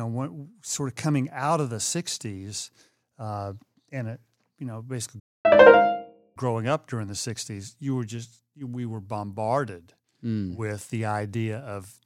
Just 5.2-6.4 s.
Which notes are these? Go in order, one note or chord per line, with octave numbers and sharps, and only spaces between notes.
E5
D5
C5
A#4
F5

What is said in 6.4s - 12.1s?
growing up during the '60s, you were just we were bombarded mm. with the idea of